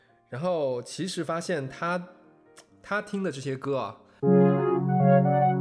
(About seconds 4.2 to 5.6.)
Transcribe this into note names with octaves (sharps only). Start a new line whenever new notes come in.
C#3 F#3 F4 G#4
F#5
C#3 F#3 C#5 F5
D5 F#5
F#5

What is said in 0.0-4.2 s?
然后其实发现他他听的这些歌啊，